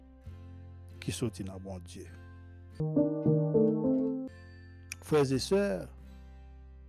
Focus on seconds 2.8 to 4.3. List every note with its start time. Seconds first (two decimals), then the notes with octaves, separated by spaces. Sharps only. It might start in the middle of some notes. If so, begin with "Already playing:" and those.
Already playing: D#3
2.96 D4
3.26 D#3
3.54 A3
3.84 C4